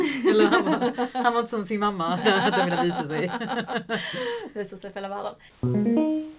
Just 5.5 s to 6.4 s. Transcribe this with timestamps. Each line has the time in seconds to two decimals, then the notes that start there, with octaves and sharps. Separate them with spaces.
5.63 B2
5.74 G#3
5.86 A#3
5.97 D#4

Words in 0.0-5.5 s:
Eller han var, han var inte som sin mamma. Att det ville visa sig. Visade sig för hela världen.